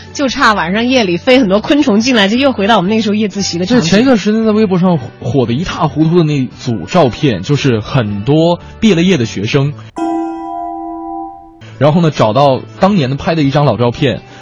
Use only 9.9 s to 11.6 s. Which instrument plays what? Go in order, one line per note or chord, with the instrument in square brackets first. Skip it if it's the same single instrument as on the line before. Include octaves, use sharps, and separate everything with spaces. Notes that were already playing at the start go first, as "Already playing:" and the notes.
[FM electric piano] E4 F5 G5 B5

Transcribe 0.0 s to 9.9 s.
就差晚上夜里飞很多昆虫进来。”就又回到我们那时候夜自习的场景。前一段时间在微博上火的一塌糊涂的那组照片，就是很多毕了业的学生，